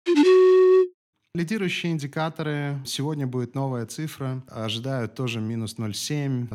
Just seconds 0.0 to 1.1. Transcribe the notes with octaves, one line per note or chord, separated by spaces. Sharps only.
F4
D4
F#4